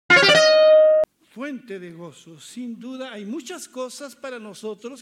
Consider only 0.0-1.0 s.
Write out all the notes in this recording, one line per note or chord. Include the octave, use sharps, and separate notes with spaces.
F4
C#5
G4
D5
D#5